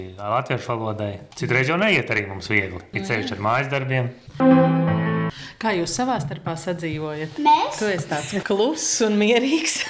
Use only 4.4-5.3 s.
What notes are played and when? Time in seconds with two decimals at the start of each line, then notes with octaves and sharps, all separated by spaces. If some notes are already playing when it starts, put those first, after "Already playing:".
Already playing: E3 C4
4.51 E3
4.69 E3
4.87 A2
5.05 A3